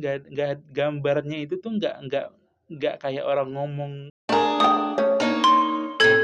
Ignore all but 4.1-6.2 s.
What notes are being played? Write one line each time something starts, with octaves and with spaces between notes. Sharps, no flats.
A3 D4 G#4 A#4
A3 G5 D#6
A3 C#4 C#5
A#3 D4 D#4 C#5
C6
A2 C3 A4 G#6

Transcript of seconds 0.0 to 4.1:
Nggak nggak gambarnya itu tuh nggak nggak nggak kayak orang ngomong